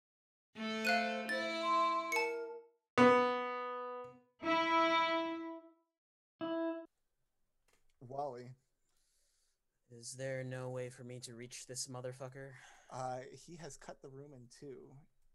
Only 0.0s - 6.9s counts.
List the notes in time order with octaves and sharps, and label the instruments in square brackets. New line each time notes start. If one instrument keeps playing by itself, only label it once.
[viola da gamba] A3 A4
[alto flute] C5 [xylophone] F5 F#6 D#7
[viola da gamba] E4 [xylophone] A6
[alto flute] C6
[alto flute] A#4 [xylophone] A5 C#7
[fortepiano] B3
[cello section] E4
[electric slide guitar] E4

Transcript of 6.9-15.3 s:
Wally, Is there no way for me to reach this motherfucker? uh, he has cut the room in two.